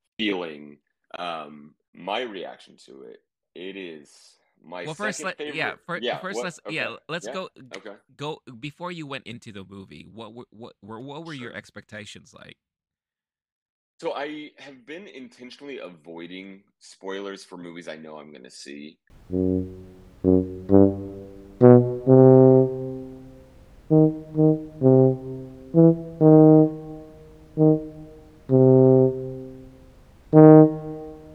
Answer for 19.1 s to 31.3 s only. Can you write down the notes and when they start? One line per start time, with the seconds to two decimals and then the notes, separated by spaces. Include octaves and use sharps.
19.32 F#2
20.24 F#2
20.70 G2
21.62 B2
22.08 C3
23.91 D#3
24.37 D#3
24.83 C3
25.75 E3
26.21 D#3
27.58 D#3
28.51 C3
30.34 D#3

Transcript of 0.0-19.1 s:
Feeling. Um, my reaction to it, it is my well first let, yeah, for, yeah first what, let's okay. yeah let's yeah. go okay go before you went into the movie what were what were what were sure. your expectations like so i have been intentionally avoiding spoilers for movies i know i'm going to see